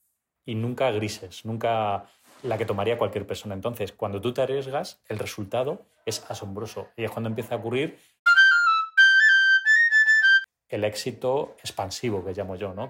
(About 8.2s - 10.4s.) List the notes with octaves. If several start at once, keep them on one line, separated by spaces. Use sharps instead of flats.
F6
G6
F6
E6
G6
A6
G6
A6
A#6
A6
A6
G6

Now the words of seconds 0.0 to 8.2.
y nunca grises, nunca la que tomaría cualquier persona. Entonces, cuando tú te arriesgas, el resultado es asombroso y es cuando empieza a ocurrir